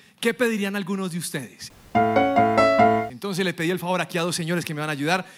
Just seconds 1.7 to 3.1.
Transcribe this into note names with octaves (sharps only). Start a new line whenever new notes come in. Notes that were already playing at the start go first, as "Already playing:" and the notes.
A2 F5
C#4 F#5
A2 F5
C#4 E5
A2 F5